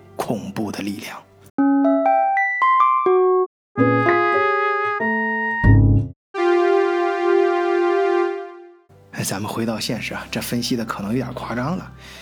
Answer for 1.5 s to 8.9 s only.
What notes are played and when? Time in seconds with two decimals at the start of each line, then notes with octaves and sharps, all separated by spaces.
1.58 C#4
1.85 E5
2.06 G5
2.37 B6
2.62 C6
2.80 D6
3.06 F#4
3.77 A#2 C#4 G#4 B4
4.06 F4 B6
4.33 G4 C#5
5.00 A3 A#5
5.64 G#1 F2 C#3
6.34 F4 G4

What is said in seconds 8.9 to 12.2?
哎，咱们回到现实啊，这分析的可能有点夸张了。